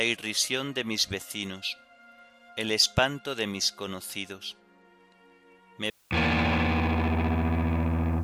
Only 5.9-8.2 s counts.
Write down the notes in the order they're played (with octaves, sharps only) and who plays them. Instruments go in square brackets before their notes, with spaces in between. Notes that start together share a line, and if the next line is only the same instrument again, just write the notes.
[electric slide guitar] E2 A#3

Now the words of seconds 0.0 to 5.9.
irrisión de mis vecinos, el espanto de mis conocidos. Me